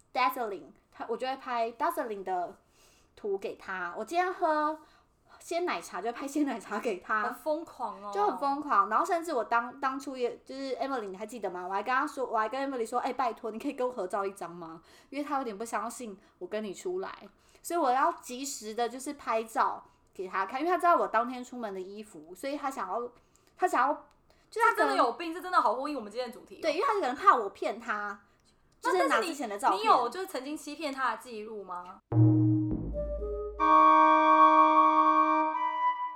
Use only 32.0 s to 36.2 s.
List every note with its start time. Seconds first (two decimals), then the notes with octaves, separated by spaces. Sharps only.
32.12 A#2 D#4
32.71 A1
32.95 D5
33.20 G#4
33.59 D#4 C#6 D6
35.53 B5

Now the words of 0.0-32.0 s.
Dazzling，他我就会拍 Dazzling 的 图给他。我今天喝鲜奶茶，就会拍鲜奶茶给他。很疯狂哦，就很。疯狂。然后甚至我当当初也就是 Emily，你还记得吗？我还跟他说，我还跟 Emily 说，哎、拜托，你可以跟我合照一张吗？因为他有点不相信我跟你出来，所以我要及时的，就是拍照给他看，因为他知道我当天出门的衣服，所以他想要。他想要，就是他他真的有病，这真的好呼应我们今天的主题、哦。对，因为他可能怕我骗他，就是拿之前的照片。你有就是曾经欺骗他的记录吗？